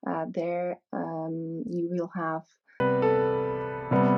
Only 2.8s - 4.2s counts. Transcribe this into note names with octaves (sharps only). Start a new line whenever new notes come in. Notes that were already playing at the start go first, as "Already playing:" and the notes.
Already playing: C3 G3 B3 B4
A4
C3 G3 B3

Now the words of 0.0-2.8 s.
Uh, there um, you will have